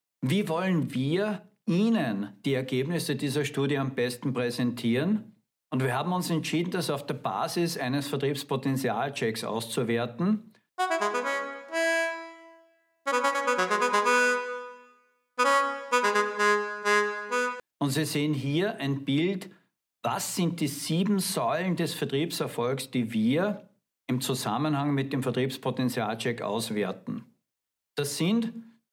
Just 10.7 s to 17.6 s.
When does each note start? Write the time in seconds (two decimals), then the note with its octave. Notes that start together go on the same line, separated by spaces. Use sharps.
10.79 F#4
10.90 E4
11.01 G#3
11.14 B3
11.24 C#4
11.71 E4
13.07 C#4
13.12 B3
13.24 C#4
13.34 C#4
13.47 B3
13.58 F#3
13.70 G#3
13.81 B3
13.93 G#3
14.05 B3
15.39 B3
15.44 C#4
15.92 B3
16.03 G#3
16.15 G#3
16.39 G#3
16.85 G#3
17.31 B3